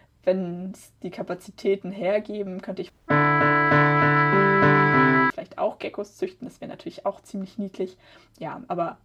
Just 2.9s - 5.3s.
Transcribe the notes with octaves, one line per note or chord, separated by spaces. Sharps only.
D3 E4
D3
D3
D3
G3
D3
C3